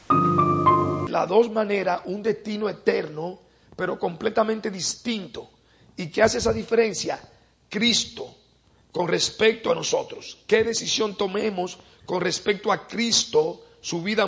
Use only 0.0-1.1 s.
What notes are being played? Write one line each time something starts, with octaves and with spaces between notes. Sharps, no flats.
G2 D3 F3 D#6
D6
C6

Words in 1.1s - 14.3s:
las dos maneras un destino eterno, pero completamente distinto. ¿Y qué hace esa diferencia? Cristo con respecto a nosotros. ¿Qué decisión tomemos con respecto a Cristo, su vida,